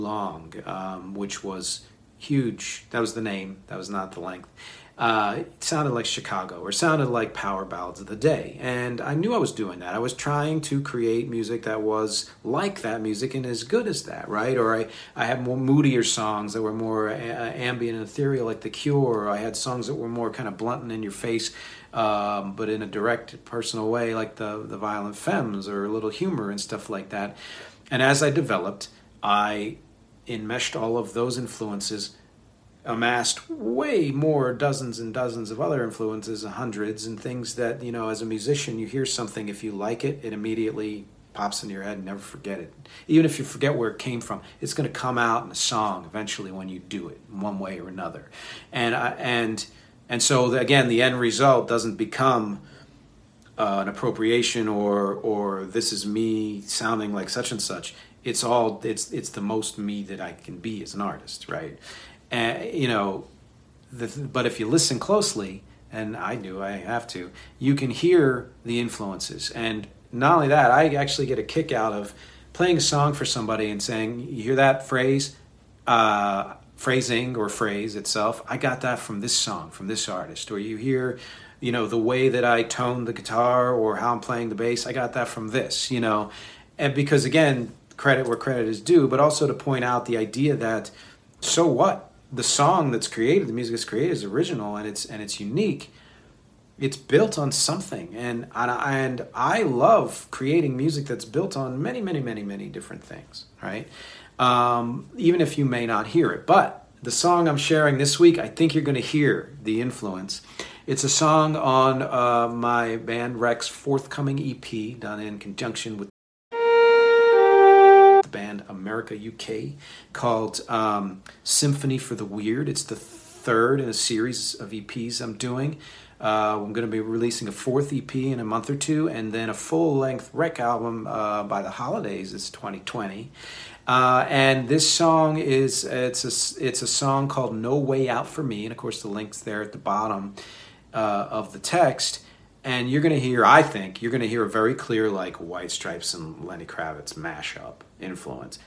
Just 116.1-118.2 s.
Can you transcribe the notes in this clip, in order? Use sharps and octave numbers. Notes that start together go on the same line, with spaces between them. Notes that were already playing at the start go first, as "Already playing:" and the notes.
A#4
G4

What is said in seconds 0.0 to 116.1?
long um, which was huge. That was the name. That was not the length uh, it sounded like Chicago or sounded like power ballads of the day. And I knew I was doing that. I was trying to create music that was like that music and as good as that, right? Or I, I had more moodier songs that were more a- ambient and ethereal, like The Cure. I had songs that were more kind of blunt and in your face, um, but in a direct, personal way, like the, the Violent Femmes or a little humor and stuff like that. And as I developed, I enmeshed all of those influences amassed way more dozens and dozens of other influences hundreds and things that you know as a musician you hear something if you like it it immediately pops into your head and never forget it. Even if you forget where it came from it's going to come out in a song eventually when you do it one way or another. And and and so again the end result doesn't become uh, an appropriation or or this is me sounding like such and such. It's all it's it's the most me that I can be as an artist right and you know, the, but if you listen closely, and I do, I have to, you can hear the influences. And not only that, I actually get a kick out of playing a song for somebody and saying, "You hear that phrase?" Uh, phrasing or phrase itself i got that from this song from this artist or you hear you know the way that i tone the guitar or how i'm playing the bass i got that from this you know and because again credit where credit is due but also to point out the idea that so what the song that's created, the music that's created is original and it's and it's unique. It's built on something, and and I, and I love creating music that's built on many, many, many, many different things. Right, um, even if you may not hear it, but the song I'm sharing this week, I think you're going to hear the influence. It's a song on uh, my band Rex forthcoming EP done in conjunction with